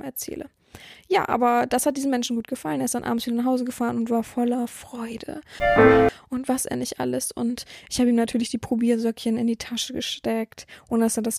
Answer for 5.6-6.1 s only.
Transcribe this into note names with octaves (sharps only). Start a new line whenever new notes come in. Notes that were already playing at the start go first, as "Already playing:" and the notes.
Already playing: D5 F5
A2 A3 C4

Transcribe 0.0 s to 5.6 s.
erzähle. Ja, aber das hat diesem Menschen gut gefallen. Er ist dann abends wieder nach Hause gefahren und war voller Freude